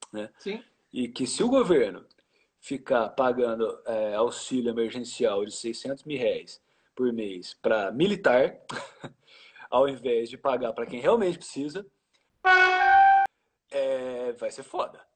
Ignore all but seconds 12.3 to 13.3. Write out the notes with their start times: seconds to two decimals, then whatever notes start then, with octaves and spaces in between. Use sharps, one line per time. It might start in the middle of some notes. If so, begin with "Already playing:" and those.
12.45 F#4
12.80 G5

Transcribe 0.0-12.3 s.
Né? Sim. E que se o governo ficar pagando é, auxílio emergencial de 600 mil reais por mês para militar, ao invés de pagar para quem realmente precisa,